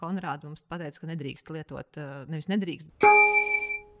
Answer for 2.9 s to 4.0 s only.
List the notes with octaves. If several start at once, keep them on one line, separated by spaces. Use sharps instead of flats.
G#4 D7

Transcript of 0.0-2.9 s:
Konrāda mums teica, ka nedrīkst lietot, eh, nevis nedrīkst,